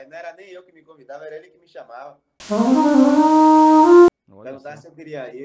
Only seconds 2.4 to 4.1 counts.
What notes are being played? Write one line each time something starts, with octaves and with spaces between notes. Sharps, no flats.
G#3
A#3
C4
D#4
D4
C4
D4
D#4
F4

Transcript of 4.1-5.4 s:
Olha Perguntar só. se eu queria ir.